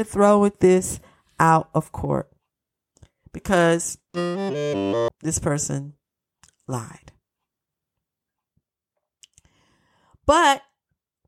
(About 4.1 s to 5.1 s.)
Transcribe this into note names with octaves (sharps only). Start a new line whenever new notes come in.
F3
G3
C3
D3
G2
A#2